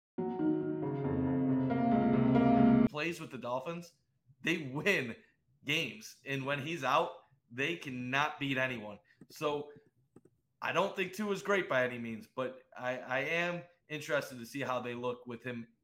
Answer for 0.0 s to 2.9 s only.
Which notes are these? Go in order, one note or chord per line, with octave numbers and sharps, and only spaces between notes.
F#3
D#3
D#3
C#3
F2
F2
C3
A#3
C#2
C3
A#3
C#2